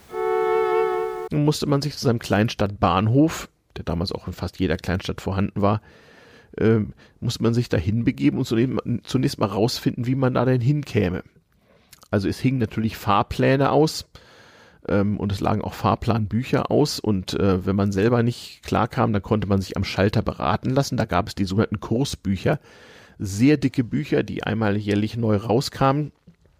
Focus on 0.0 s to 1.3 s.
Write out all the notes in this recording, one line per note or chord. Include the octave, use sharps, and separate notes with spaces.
F#4 A4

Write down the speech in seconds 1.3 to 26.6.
Musste man sich zu seinem Kleinstadtbahnhof, der damals auch in fast jeder Kleinstadt vorhanden war, äh, muss man sich da hinbegeben und zunächst mal rausfinden, wie man da denn hinkäme. Also es hingen natürlich Fahrpläne aus ähm, und es lagen auch Fahrplanbücher aus und äh, wenn man selber nicht klar kam, dann konnte man sich am Schalter beraten lassen. Da gab es die sogenannten Kursbücher, sehr dicke Bücher, die einmal jährlich neu rauskamen